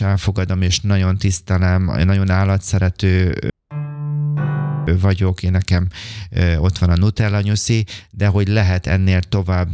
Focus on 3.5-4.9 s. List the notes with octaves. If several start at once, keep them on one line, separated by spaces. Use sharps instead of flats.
D3
A#1 B2 G3 F#6